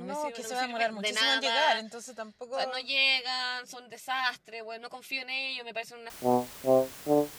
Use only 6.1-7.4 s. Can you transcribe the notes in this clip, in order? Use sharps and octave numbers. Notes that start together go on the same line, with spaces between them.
B2
C3
D3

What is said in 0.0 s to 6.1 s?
No, No, me sirve, que no se va a demorar de muchísimo en llegar, entonces tampoco. O sea, no llegan, son un desastre, bueno, no confío en ellos, me parece una